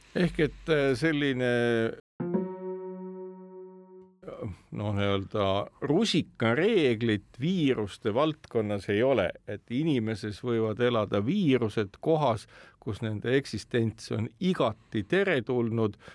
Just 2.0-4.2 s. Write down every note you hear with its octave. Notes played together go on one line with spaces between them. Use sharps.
F3
F#3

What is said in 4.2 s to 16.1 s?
noh, nii-öelda rusikareeglit viiruste valdkonnas ei ole, et inimeses võivad elada viirused, kohas, kus nende eksistents on igati teretulnud,